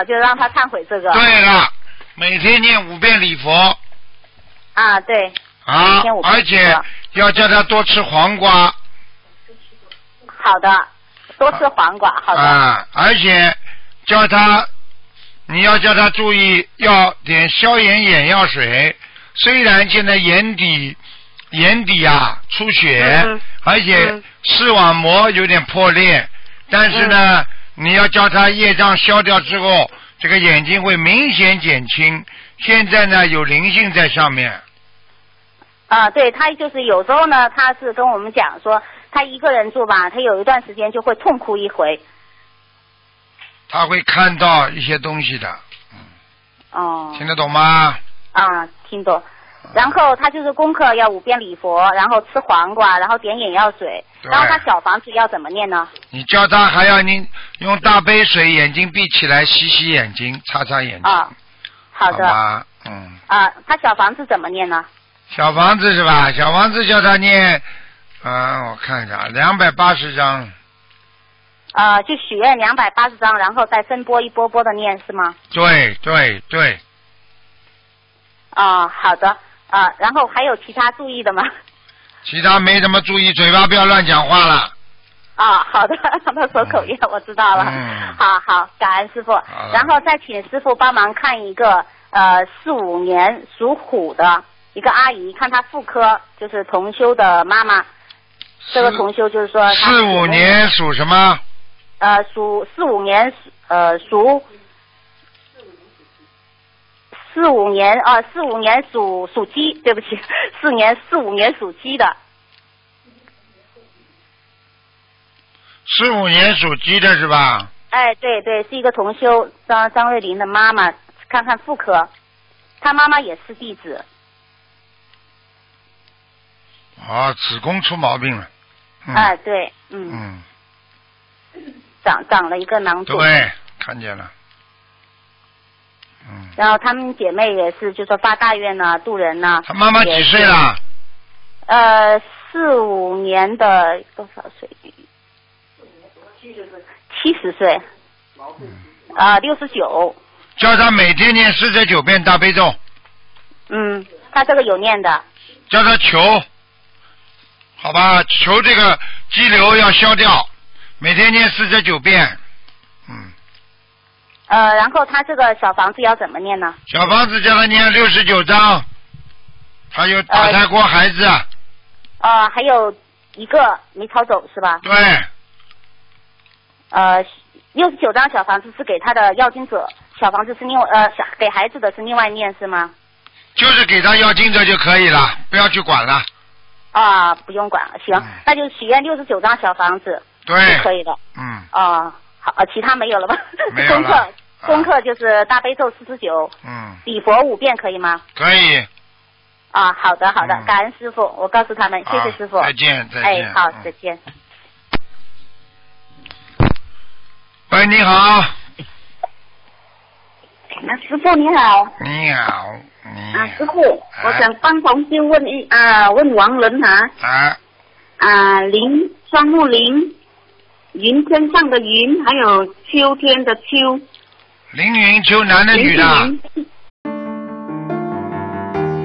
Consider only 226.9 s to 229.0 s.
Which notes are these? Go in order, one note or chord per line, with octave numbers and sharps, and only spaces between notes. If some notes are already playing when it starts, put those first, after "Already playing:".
A3 D4
A3
A3
D#3
A3 F4
G2
G2
G2
D#2 G4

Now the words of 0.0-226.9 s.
就让他忏悔这个。对了，每天念五遍礼佛啊，对，啊而且要叫他多吃黄瓜好的，多吃黄瓜，好的。啊，而且叫他，你要叫他注意，要点消炎眼药水。虽然现在眼底眼底啊出血，而且嗯视网膜有点破裂，但是呢，你要叫他业障消掉之后，这个眼睛会明显减轻。现在呢，有灵性在上面，啊，对他就是有时候呢，他是跟我们讲说，他一个人住吧，他有一段时间就会痛哭一回。他会看到一些东西的，嗯哦。听得懂吗？啊，听懂。然后他就是功课要五遍礼佛，然后吃黄瓜，然后点眼药水。对然后他小房子要怎么念呢？你叫他还要你用大杯水，眼睛闭起来洗洗眼睛，擦擦眼睛，啊，好的。吧？嗯，啊，他小房子怎么念呢？小房子是吧？小房子叫他念，啊，我看一下，两百八十张，呃，就许愿两百八十张，然后再分波一波波的念是吗？对对对，啊，好的。啊，然后还有其他注意的吗？其他没什么注意，嘴巴不要乱讲话了。啊，好的，让他说口业，我知道了。嗯好好，感恩师傅。然后再请师傅帮忙看一个呃四五年属虎的一个阿姨，看她妇科，就是同修的妈妈。这个同修就是说四五年属什么？呃属四五年属呃属四五年啊四五年属属鸡，对不起，四年四五年属鸡的。四五年属鸡的是吧？哎，对对，是一个同修张张瑞林的妈妈，看看妇科，她妈妈也是弟子。啊，子宫出毛病了。嗯、哎，对，嗯，嗯，长长了一个囊肿。对，看见了。嗯，然后她们姐妹也是，就说发大愿呐、渡人呐、她妈妈几岁了？呃，四五年的多少岁？七十岁。啊，六十九。叫他每天念四十九遍大悲咒，嗯，她这个有念的。叫他求，好吧，求这个肌瘤要消掉，每天念四十九遍。嗯，呃，然后他这个小房子要怎么念呢？小房子叫他念六十九章，他有打胎过孩子，呃，还有一个没抄走是吧？对，呃，六十九张小房子是给他的要经者，小房子是另外呃小给孩子的是另外念是吗？就是给他要经者就可以了，不要去管了。啊，不用管了，行，嗯那就许愿六十九张小房子对，就可以了。嗯啊，好，呃其他没有了吧？没有了功课啊功课就是大悲咒四十九，嗯，礼佛五遍可以吗？可以。啊，好的好的，嗯感恩师傅，我告诉他们，谢谢好师傅。再见再见哎，好嗯，再见。喂，你好，啊，师傅你好，你好，你啊，师好。傅，我想帮同修问一啊，问王伦哈，啊，啊，林双木林，云天上的云，还有秋天的秋，林云秋，男的女的？